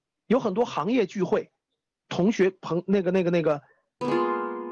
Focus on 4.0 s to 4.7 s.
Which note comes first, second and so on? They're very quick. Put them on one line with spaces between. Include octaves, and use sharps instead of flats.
B3 A#3 G#3 F4